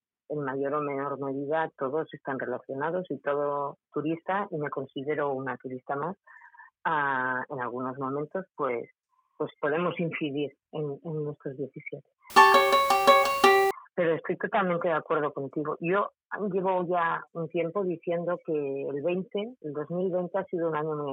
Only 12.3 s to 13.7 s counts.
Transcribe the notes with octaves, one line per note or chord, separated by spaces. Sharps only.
G4 A5 C#6
C#5
C#5
G4
C#5
C#5
G4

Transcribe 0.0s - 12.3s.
en mayor o menor medida, todos están relacionados y todo turista, y me considero una turista más, en algunos momentos, pues, pues podemos incidir en, nuestros 17.